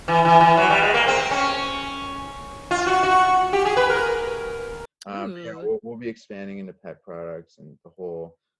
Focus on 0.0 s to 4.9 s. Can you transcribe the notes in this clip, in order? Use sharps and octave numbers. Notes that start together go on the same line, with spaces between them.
E3
E3
E3
F#3
G3
G#3
A#3
C4
C#4
F4
F#4
F#4
G4
G#4
B4
A#4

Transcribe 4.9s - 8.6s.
Um, Ooh. we'll, we'll be expanding into pet products and the whole